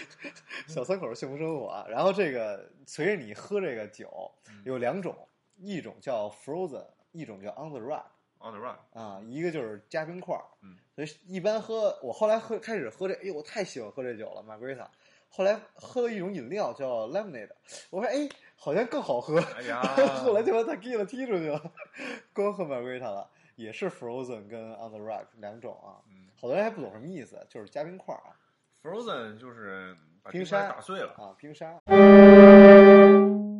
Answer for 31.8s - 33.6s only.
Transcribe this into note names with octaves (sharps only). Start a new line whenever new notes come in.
G#3 G4 D5